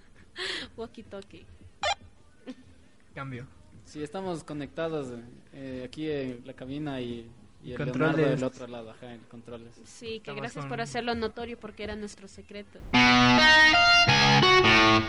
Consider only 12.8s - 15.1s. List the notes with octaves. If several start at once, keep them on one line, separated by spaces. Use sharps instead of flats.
B2
D#4
F5
C#2 G#5
F#4
A2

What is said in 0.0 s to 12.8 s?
Walkie talkie. Cambio. Sí, estamos conectados eh, aquí en la cabina y, y el Controles. Leonardo del otro lado, ajá, en controles. Sí, que Estamos gracias con- por hacerlo notorio porque era nuestro secreto.